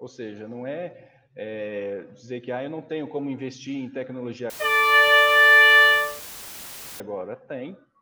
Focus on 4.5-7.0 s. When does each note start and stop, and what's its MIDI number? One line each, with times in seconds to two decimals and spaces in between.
4.62 6.17 69
4.62 6.17 74